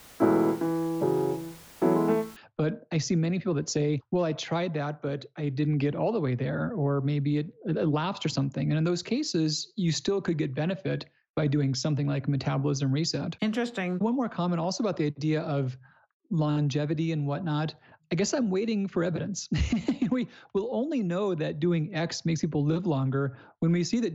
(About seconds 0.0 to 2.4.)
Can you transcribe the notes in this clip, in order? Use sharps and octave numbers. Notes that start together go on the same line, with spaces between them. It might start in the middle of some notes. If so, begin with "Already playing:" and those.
C#2 B2 E3 A3 E4
E3
F#2 C#3 F#3
E3 F#3 B3 E4 A4
G#3
A3